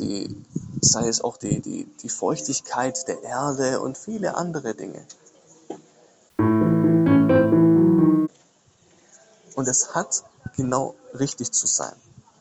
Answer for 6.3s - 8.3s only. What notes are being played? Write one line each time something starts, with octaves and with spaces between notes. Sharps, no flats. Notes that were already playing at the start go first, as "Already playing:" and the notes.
A2
E3
E3
A2 C#4
A2 C4
E3
F#3
D#3